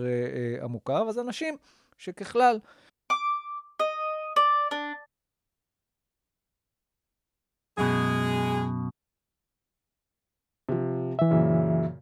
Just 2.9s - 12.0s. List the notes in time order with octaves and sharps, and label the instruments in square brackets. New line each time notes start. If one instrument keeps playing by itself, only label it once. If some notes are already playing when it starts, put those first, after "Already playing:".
[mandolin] D6
D#5
D5
D4
[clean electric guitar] F#2 B2 [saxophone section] G#3 G#4
[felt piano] C3 F3
[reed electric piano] E3 E5
[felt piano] F#2 A#2 C#3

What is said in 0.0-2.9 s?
אה, אה, עמוקה, זה אנשים שככלל